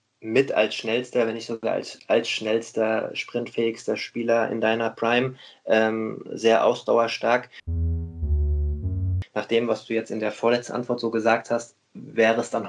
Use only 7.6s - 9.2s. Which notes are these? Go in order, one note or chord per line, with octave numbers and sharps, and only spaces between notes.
E2
D2
F#2